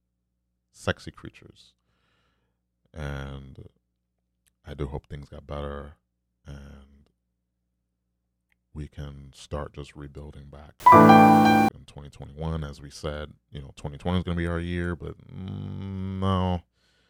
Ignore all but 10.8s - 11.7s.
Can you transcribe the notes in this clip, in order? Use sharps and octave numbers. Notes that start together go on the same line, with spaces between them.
B5
A2 E3 A3 D4 D6
G5
G5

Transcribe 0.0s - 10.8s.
sexy creatures, and I do hope things got better and we can start just rebuilding back